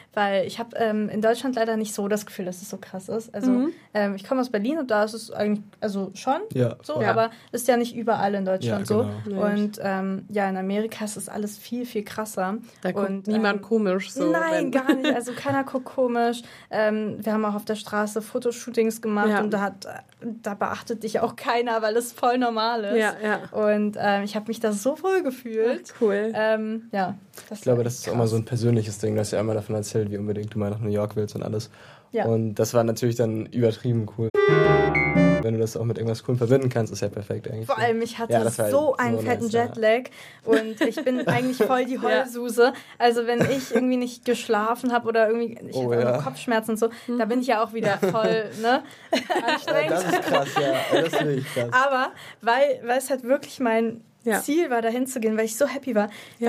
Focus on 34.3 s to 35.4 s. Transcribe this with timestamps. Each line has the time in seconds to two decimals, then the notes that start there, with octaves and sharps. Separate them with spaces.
34.35 G4 G#4
34.48 D#3 F4 F#4
34.64 D2
34.95 C7 C#7
35.15 F3 C#4 D5